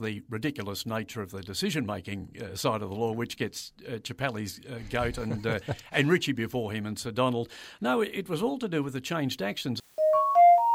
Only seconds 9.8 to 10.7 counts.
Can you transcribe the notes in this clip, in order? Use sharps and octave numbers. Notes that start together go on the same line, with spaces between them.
D#5
C#6
F5
A#5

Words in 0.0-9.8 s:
the ridiculous nature of the decision making uh, side of the law, which gets uh, Chappelli's uh, goat and, uh, and Richie before him and Sir Donald. No, it was all to do with the changed actions.